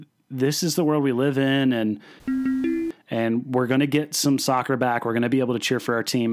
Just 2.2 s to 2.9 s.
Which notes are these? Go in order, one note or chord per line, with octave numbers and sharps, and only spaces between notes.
C4
C4
E4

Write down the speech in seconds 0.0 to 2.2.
this is the world we live in and